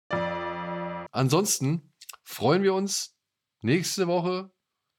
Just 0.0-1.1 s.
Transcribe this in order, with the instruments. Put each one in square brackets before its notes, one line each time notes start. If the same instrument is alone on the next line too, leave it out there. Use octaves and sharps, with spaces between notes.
[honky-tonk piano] F2 D5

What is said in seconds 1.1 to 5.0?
Ansonsten freuen wir uns nächste Woche.